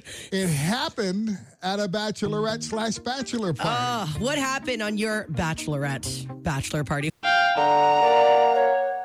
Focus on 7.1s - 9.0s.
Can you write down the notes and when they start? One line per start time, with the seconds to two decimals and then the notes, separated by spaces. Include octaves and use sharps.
7.24 F5 G5
7.57 D3 F#5 A#5
8.02 A#3 D5
8.55 C#5